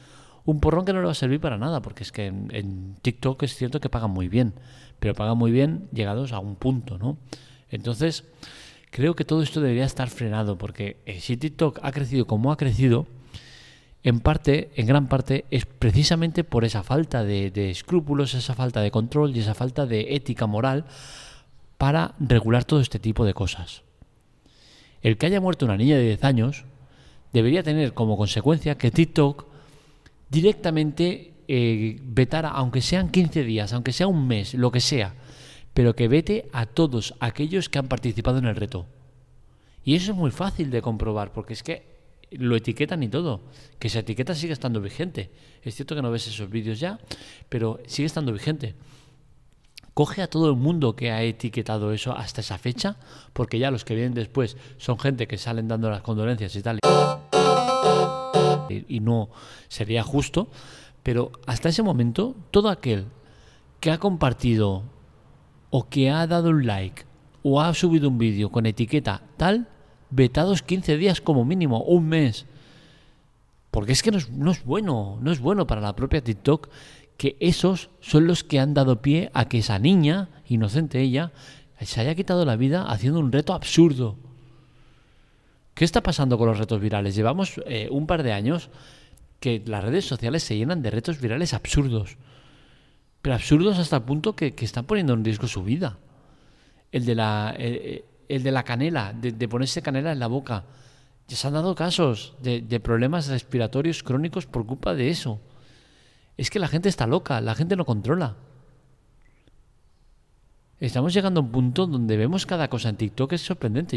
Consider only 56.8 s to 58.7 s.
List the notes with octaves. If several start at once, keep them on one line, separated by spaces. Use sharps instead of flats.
D2 D3 F#3 C4 D4
D2 D3 F#3 C#4
C4
B3
C4
D2 D3 F#3
D2 D3 F#3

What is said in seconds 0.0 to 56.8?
Un porrón que no le va a servir para nada, porque es que en, en, TikTok es cierto que pagan muy bien, pero pagan muy bien llegados a un punto, ¿no? Entonces, creo que todo esto debería estar frenado, porque eh, si TikTok ha crecido como ha crecido, en parte, en gran parte, es precisamente por esa falta de, escrúpulos, esa falta de control y esa falta de ética moral para regular todo este tipo de cosas. El que haya muerto una niña de 10 años debería tener como consecuencia que TikTok directamente eh, vetara, aunque sean 15 días, aunque sea un mes, lo que sea, pero que vete a todos aquellos que han participado en el reto. Y eso es muy fácil de comprobar, porque es que lo etiquetan y todo. Que esa etiqueta sigue estando vigente. Es cierto que no ves esos vídeos ya, pero sigue estando vigente. Coge a todo el mundo que ha etiquetado eso hasta esa fecha, porque ya los que vienen después son gente que salen dando las condolencias y tal,